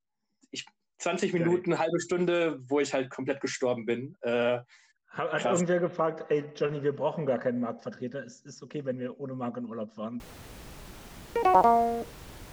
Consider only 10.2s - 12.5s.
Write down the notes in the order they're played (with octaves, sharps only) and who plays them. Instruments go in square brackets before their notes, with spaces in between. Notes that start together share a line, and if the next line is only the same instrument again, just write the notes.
[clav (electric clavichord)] A#4
F#4
F#3
A#3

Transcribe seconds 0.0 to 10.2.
ich, 20 Geil. Minuten, eine halbe Stunde, wo ich halt komplett gestorben bin. Äh, hat, hat irgendwer gefragt, ey Johnny, wir brauchen gar keinen Marktvertreter. Es ist okay, wenn wir ohne Marke in Urlaub fahren.